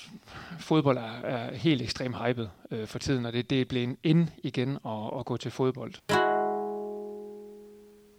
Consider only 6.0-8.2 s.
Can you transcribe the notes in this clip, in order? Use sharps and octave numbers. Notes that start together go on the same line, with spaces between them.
G#3 E4 F#4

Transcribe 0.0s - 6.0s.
fodbold er, er helt ekstremt hypet øh, for tiden, og det, det er blevet ind igen at, at gå til fodbold.